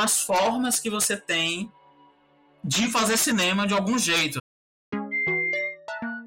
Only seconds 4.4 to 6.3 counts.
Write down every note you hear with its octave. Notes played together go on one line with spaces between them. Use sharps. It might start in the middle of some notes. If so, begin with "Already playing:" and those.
G#3 C#4 G#4
C7
E3 F#4
D5 A#6
E5 A5 A#5 F#6
A#3 F#6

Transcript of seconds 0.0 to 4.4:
as formas que você tem de fazer cinema de algum jeito